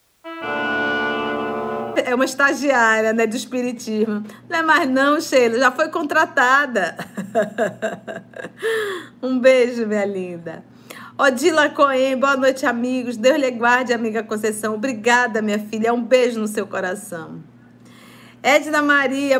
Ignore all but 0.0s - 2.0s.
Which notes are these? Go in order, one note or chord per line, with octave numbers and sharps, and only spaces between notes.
E4
D2 A#2 D3 D4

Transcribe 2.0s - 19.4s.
é uma estagiária né, do Espiritismo. Não é mais não, Sheila, já foi contratada. Um beijo, minha linda. Odila Coen, boa noite, amigos. Deus lhe guarde, amiga Conceição. Obrigada, minha filha. Um beijo no seu coração. Edna Maria,